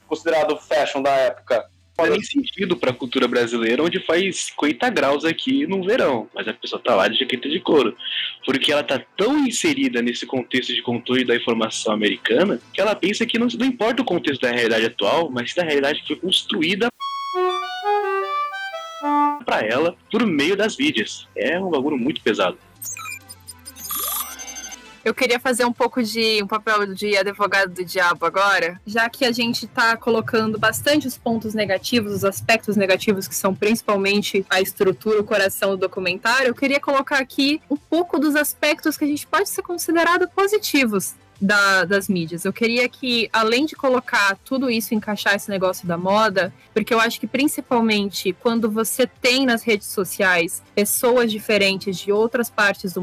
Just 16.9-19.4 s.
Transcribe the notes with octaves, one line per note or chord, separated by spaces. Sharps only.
C#6
F#4
D6
F#5
G#4
G4
D5
G5
E5
D4